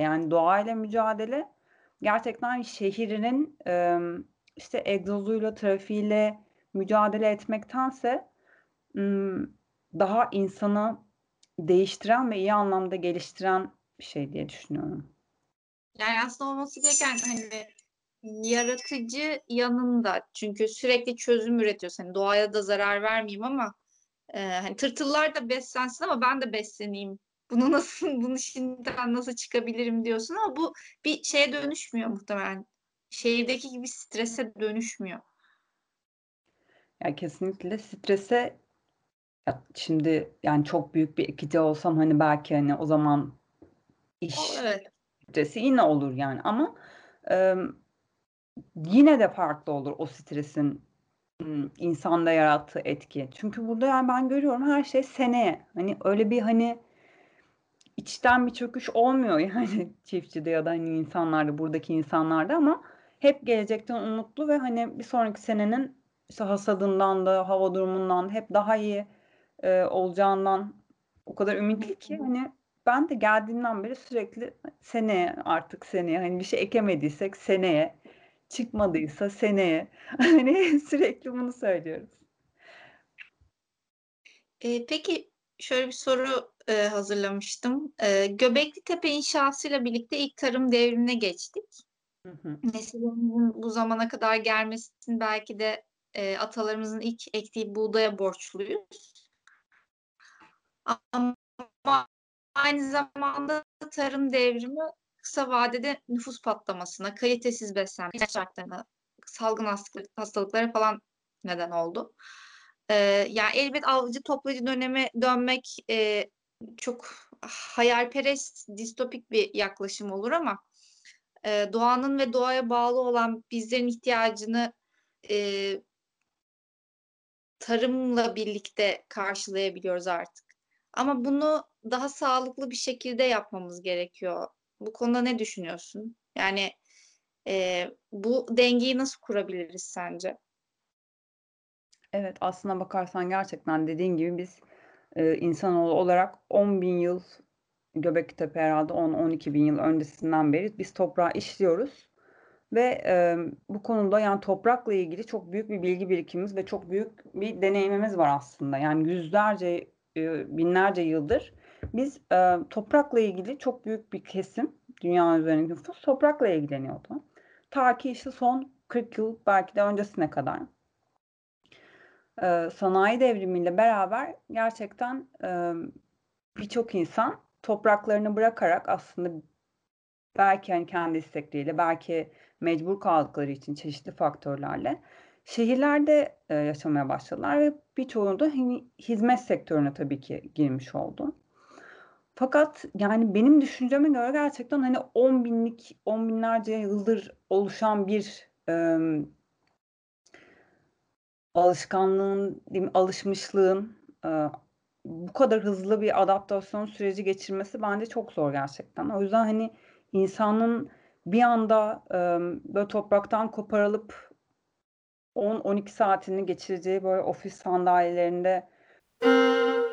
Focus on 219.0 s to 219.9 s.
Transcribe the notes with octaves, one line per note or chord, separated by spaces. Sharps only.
C4 A#4